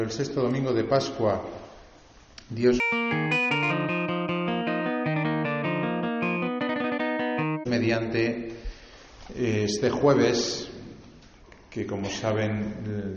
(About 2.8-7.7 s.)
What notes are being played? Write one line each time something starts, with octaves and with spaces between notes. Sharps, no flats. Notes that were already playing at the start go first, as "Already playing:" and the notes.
Already playing: A#4
A#3
D#3 G#4
B3 B4
D3 A#4
F4
F3 D#4
F3
F3
F3
A#3
F3 D#4
B3
D#3 D#4
D4
A#3 D#4
D3 D4
F3 D#4
A#3
A#3
F3
B3
B3 D4
D#4
D4
B3 D#4
D4
B3 D#4
B3
D#3